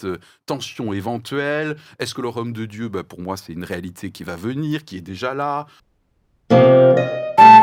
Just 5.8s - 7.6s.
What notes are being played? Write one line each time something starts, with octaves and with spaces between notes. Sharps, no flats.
C3 F3 A#3
D#5
A2 G3 A5